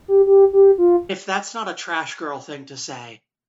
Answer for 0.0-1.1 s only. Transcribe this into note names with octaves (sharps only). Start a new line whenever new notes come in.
G4
G4
G4
F4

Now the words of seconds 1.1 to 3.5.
if that's not a trash girl thing to say,